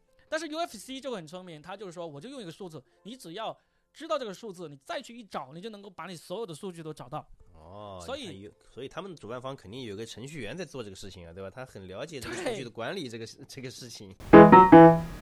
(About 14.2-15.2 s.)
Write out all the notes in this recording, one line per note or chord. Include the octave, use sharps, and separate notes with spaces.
E3 G#3
F#3
E3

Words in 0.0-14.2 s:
但是 UFC 就很聪明，他就是说，我就用一个数字，你只要 知道这个数字，你再去一找，你就能够把你所有的数据都找到。哦，所以所以他们主办方肯定有个程序员在做这个事情啊，对吧？他很了解这个数据的管理这个这个事情。